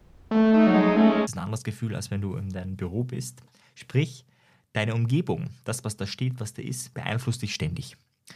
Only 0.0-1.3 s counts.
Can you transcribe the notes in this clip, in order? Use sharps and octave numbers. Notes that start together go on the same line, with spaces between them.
A3
A3 D#4
F#3
G#3
A3 C#4
G#3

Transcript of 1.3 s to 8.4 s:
Ist ein anderes Gefühl, als wenn du in deinem Büro bist. Sprich, deine Umgebung, das, was da steht, was da ist, beeinflusst dich ständig.